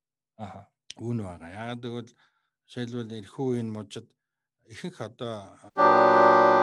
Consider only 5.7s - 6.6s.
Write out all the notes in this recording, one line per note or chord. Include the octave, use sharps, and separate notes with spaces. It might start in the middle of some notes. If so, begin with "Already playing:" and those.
A#2 F#3 B3 D4 G4